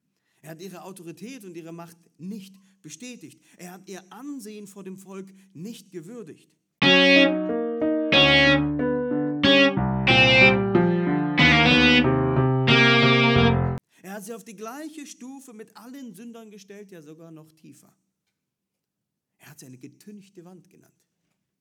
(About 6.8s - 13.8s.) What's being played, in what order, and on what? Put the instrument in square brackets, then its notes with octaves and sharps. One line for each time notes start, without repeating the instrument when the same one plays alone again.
[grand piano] F#3 [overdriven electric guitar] C#4
[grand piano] D#4
A#3
D#4
[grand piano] D2 [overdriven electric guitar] C#4
[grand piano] D3
B3
D3
[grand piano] G3 [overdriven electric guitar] C#4
[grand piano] C2
[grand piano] A#2 [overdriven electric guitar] C4
[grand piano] G3
F3
D3
[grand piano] D#2 [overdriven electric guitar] B3
[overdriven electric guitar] A#3
B3
[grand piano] D#2
C3
C3
[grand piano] C3 [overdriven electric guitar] A#3
[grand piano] C3
F1